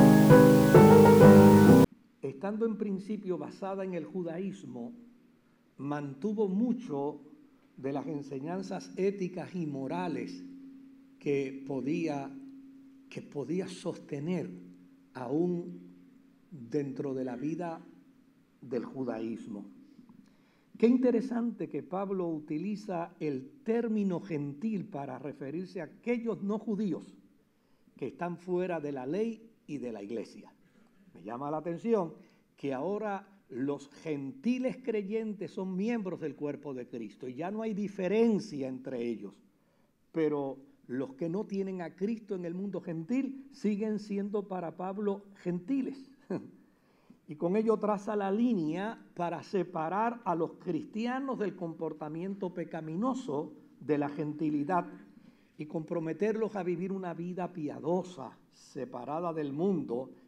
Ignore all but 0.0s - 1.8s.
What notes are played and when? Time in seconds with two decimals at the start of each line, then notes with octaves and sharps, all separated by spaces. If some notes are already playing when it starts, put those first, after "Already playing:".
Already playing: C3 D#3 G#3 C#5
0.29 C3 D#3 G#3 B4
0.74 G#2 D#3 G3 A4
0.90 A#4
1.05 A#4
1.20 G#2 D#3 G3 B4
1.66 C3 E3 G3 A#3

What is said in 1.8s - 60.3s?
estando en principio basada en el judaísmo, mantuvo mucho de las enseñanzas éticas y morales que podía, que podía sostener aún dentro de la vida del judaísmo. Qué interesante que Pablo utiliza el término gentil para referirse a aquellos no judíos que están fuera de la ley y de la iglesia. Me llama la atención que ahora los gentiles creyentes son miembros del cuerpo de Cristo y ya no hay diferencia entre ellos. Pero los que no tienen a Cristo en el mundo gentil siguen siendo para Pablo gentiles. Y con ello traza la línea para separar a los cristianos del comportamiento pecaminoso de la gentilidad y comprometerlos a vivir una vida piadosa, separada del mundo,